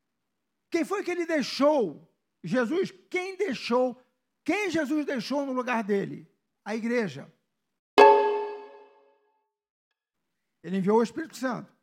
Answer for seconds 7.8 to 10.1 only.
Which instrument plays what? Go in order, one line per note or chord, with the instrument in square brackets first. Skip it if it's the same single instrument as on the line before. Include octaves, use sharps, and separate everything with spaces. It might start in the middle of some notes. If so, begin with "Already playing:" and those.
[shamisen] G#4 C#5 A5